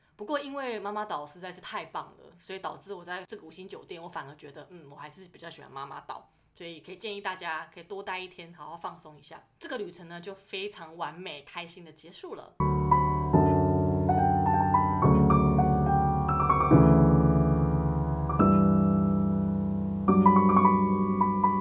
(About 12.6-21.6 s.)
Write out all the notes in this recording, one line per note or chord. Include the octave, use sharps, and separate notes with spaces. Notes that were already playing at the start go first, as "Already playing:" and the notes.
Already playing: D2 D3 F#3 B5 C#6
B5
F#2 D3 F#3 A5
F#5
G5
A5
G5
A5
B5
D2 C#3 F#3 C#6
D6
F#5
G5
E6
D6
C#6
D6
D2 C#3 E3
D6
G2 E3 E6
G2 F#3 D6
B5
C#6
D6
C#6
B5
B5
B5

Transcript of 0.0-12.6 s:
不过因为妈妈岛实在是太棒了，所以导致我在这个五星酒店，我反而觉得，嗯，我还是比较喜欢妈妈岛。所以可以建议大家可以多待一天，好好放松一下。这个旅程呢，就非常完美、开心的结束了。